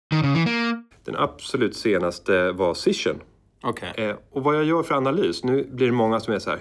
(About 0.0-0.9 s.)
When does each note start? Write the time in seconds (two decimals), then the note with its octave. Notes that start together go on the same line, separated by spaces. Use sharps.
0.12 D#3
0.23 C#3
0.35 E3
0.46 A#3